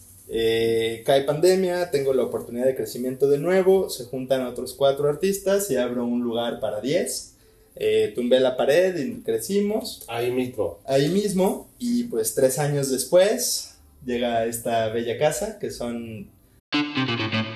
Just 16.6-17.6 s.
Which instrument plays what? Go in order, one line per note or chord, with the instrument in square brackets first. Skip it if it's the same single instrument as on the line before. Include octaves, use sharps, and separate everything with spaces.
[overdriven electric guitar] D3
C3
A#2
A2
A2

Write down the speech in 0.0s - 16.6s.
Eh, cae pandemia, tengo la oportunidad de crecimiento de nuevo, se juntan otros cuatro artistas y abro un lugar para diez. Eh, tumbé la pared y crecimos. Ahí mismo. Ahí mismo, y pues tres años después llega esta bella casa, que son